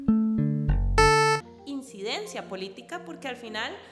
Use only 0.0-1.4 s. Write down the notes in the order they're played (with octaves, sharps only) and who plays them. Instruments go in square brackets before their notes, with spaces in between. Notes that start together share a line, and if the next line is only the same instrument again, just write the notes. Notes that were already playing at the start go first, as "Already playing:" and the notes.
Already playing: [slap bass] C#4
A3
D3
F#1
[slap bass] D3 [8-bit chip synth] A4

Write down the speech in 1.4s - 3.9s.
incidencia política porque al final